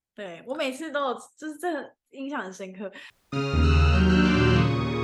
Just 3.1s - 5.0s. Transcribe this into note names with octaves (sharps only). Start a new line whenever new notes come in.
C#3 D#6 F6
D#2
E6 F#6
D#2
F#3 F6 G6
D4 E6 F#6
C6 D6
A#2 D6 E6
C#3 C#6 D#6
D#2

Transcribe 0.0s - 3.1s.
对我每次都有，就是这个印象很深刻，